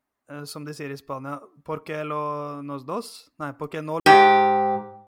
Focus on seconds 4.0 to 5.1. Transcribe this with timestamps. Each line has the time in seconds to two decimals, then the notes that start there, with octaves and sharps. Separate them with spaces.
4.06 G#2 G4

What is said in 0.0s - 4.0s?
eh, som de sier i Spania, porque lo nos dos? Nei, porque no